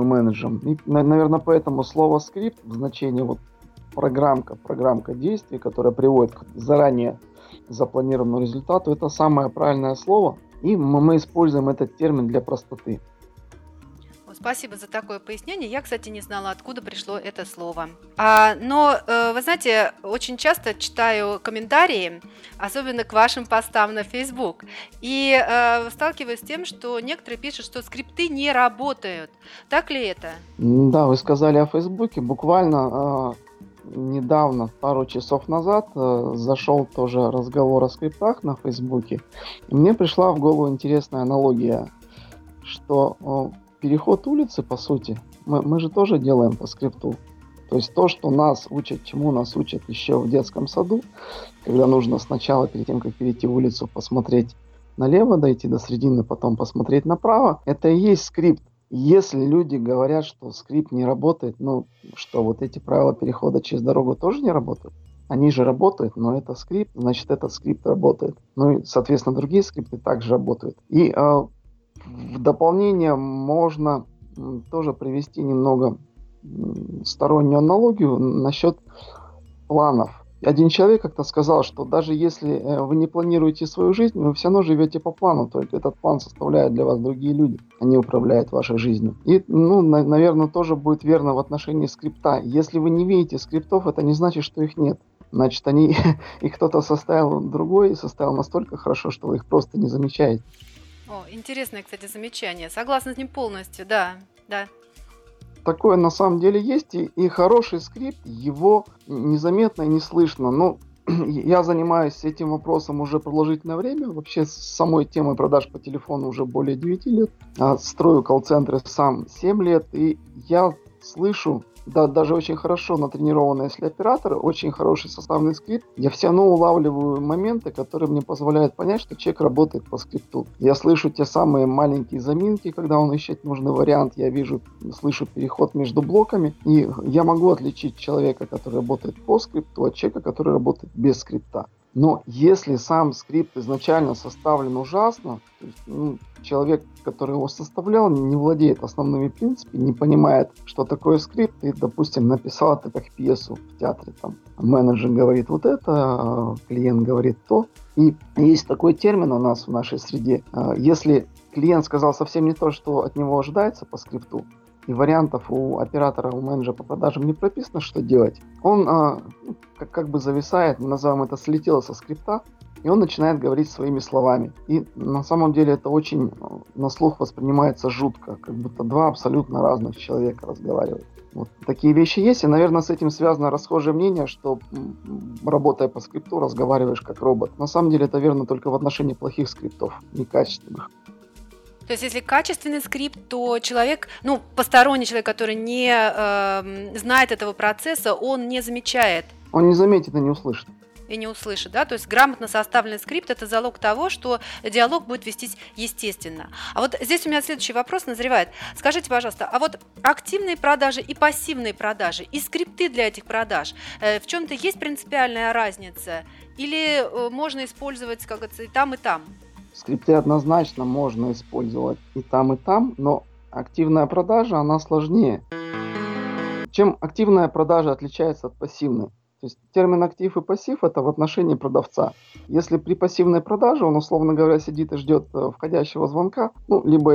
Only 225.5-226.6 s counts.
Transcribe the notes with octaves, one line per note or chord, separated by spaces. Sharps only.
E3
A2
G#3
C4
E3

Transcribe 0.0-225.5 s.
и менеджером. И, наверное, поэтому слово скрипт в значении вот программка, программка действий, которая приводит к заранее запланированному результату, это самое правильное слово. И мы, используем этот термин для простоты. Спасибо за такое пояснение. Я, кстати, не знала, откуда пришло это слово. А, но, э, вы знаете, очень часто читаю комментарии, особенно к вашим постам на Facebook, и э, сталкиваюсь с тем, что некоторые пишут, что скрипты не работают. Так ли это? Да, вы сказали о Фейсбуке. Буквально э, недавно, пару часов назад, э, зашел тоже разговор о скриптах на Фейсбуке. И мне пришла в голову интересная аналогия, что э, переход улицы, по сути, мы, мы же тоже делаем по скрипту. То есть то, что нас учат, чему нас учат еще в детском саду, когда нужно сначала, перед тем, как перейти улицу, посмотреть налево, дойти до середины, потом посмотреть направо, это и есть скрипт. Если люди говорят, что скрипт не работает, ну, что вот эти правила перехода через дорогу тоже не работают, они же работают, но это скрипт, значит, этот скрипт работает. Ну и, соответственно, другие скрипты также работают. И э, в дополнение можно тоже привести немного стороннюю аналогию насчет планов. Один человек как-то сказал, что даже если э, вы не планируете свою жизнь, вы все равно живете по плану, только этот план составляют для вас другие люди, они управляют вашей жизнью. И, ну, на, наверное, тоже будет верно в отношении скрипта. Если вы не видите скриптов, это не значит, что их нет. Значит, они, их кто-то составил другой и составил настолько хорошо, что вы их просто не замечаете. О, интересное, кстати, замечание. Согласна с ним полностью, да, да. Такое на самом деле есть, и, и хороший скрипт, его незаметно и не слышно. Но я занимаюсь этим вопросом уже продолжительное время. Вообще с самой темой продаж по телефону уже более 9 лет. А строю колл-центры сам 7 лет, и я слышу да, даже очень хорошо натренированные, если операторы, очень хороший составный скрипт, я все равно улавливаю моменты, которые мне позволяют понять, что человек работает по скрипту. Я слышу те самые маленькие заминки, когда он ищет нужный вариант, я вижу, слышу переход между блоками, и я могу отличить человека, который работает по скрипту, от человека, который работает без скрипта. Но если сам скрипт изначально составлен ужасно, то есть, ну, человек, который его составлял, не владеет основными принципами, не понимает, что такое скрипт, и, допустим, написал это как пьесу в театре. Там менеджер говорит вот это, а клиент говорит то. И есть такой термин у нас в нашей среде. А, если клиент сказал совсем не то, что от него ожидается по скрипту, и вариантов у оператора, у менеджера по продажам не прописано, что делать, он а, ну, как, как бы зависает, мы называем это слетело со скрипта, и он начинает говорить своими словами. И на самом деле это очень а, на слух воспринимается жутко, как будто два абсолютно разных человека разговаривают. Вот такие вещи есть, и, наверное, с этим связано расхожее мнение, что работая по скрипту, разговариваешь как робот. На самом деле это верно только в отношении плохих скриптов, некачественных. То есть, если качественный скрипт, то человек, ну, посторонний человек, который не э, знает этого процесса, он не замечает. Он не заметит и не услышит и не услышит, да, то есть грамотно составленный скрипт– это залог того, что диалог будет вестись естественно. А вот здесь у меня следующий вопрос назревает. Скажите, пожалуйста, а вот активные продажи и пассивные продажи, и скрипты для этих продаж, э, в чем-то есть принципиальная разница? Или э, можно использовать, как говорится, и там, и там? Скрипты однозначно можно использовать и там, и там, но активная продажа, она сложнее.